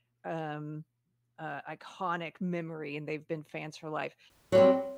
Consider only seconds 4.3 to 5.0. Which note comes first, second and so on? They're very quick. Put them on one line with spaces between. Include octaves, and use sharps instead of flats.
F#3 G3 C4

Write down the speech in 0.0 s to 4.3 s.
um uh, iconic memory and they've been fans for life